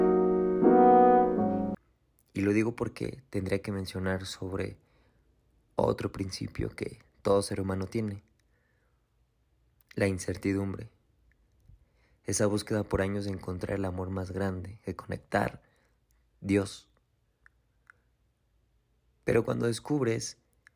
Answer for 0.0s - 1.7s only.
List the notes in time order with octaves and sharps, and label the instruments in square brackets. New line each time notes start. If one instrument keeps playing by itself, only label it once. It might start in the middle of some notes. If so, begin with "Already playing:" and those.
Already playing: [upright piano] F#3 A#3 D#4 F#4
[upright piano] F#3 A#3 D#4 F#4 [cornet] B3
[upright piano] G#2 F#3 C#4 F#4